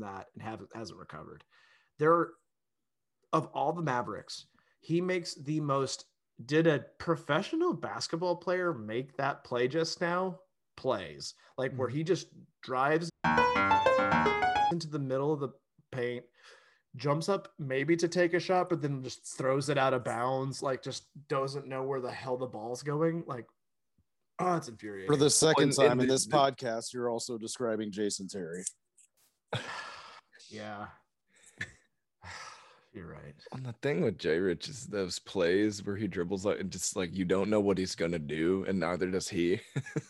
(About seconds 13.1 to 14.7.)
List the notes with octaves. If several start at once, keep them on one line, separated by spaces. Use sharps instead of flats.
D#2
B4
G2
A5
C5
G2
D#2
G#4
F#5
G#5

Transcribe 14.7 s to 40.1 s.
into the middle of the paint, jumps up maybe to take a shot, but then just throws it out of bounds, like just doesn't know where the hell the ball's going. Like, oh, it's infuriating. For the second Well, and- time in and this the- podcast, you're also describing Jason Terry. yeah. You're right. And the thing with Jay Rich is those plays where he dribbles like just like you don't know what he's gonna do, and neither does he.